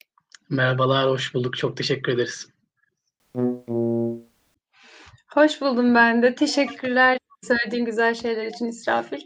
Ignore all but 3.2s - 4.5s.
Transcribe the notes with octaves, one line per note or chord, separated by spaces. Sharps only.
B2
A#2